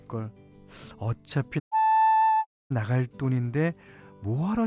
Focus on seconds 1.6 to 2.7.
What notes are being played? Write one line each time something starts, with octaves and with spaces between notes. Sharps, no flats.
A5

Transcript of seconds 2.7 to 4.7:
나갈 돈인데 뭐하러